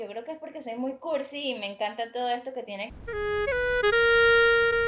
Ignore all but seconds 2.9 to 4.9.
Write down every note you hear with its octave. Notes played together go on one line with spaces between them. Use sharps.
A#4
G#4
C#5
B4
G#4
A#4
A#4